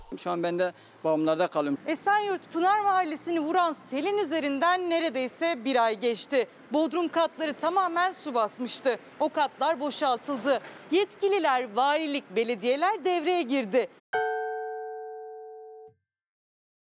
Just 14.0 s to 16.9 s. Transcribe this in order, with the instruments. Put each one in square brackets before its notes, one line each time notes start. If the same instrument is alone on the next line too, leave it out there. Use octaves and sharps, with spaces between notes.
[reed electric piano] A4 F#5 G6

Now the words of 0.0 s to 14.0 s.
Şu an ben de babamlarda kalıyorum. Esenyurt Pınar Mahallesi'ni vuran selin üzerinden neredeyse bir ay geçti. Bodrum katları tamamen su basmıştı. O katlar boşaltıldı. Yetkililer, valilik, belediyeler devreye girdi.